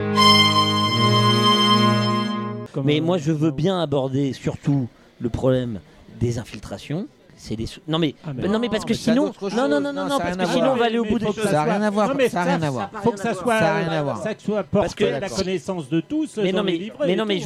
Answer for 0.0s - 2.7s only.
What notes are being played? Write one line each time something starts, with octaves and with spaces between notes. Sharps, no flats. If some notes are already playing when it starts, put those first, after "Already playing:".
Already playing: G#2 D#3 G#3
C6
C6
A#2 G#3